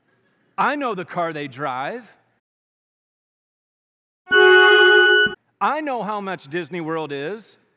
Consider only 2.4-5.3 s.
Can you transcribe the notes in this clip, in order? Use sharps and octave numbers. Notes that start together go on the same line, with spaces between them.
F#4 G#4 F#6